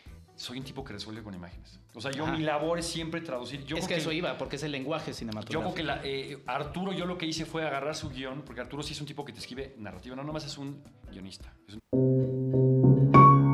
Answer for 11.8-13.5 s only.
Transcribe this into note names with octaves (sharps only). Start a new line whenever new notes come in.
C3
C3
C3
C#2
C#2 C#6